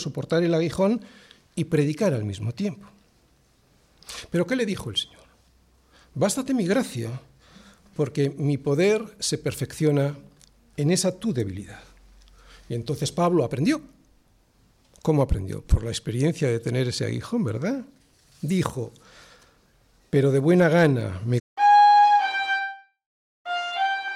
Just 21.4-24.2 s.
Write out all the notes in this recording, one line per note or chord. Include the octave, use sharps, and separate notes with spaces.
G#5
G5
F5
G5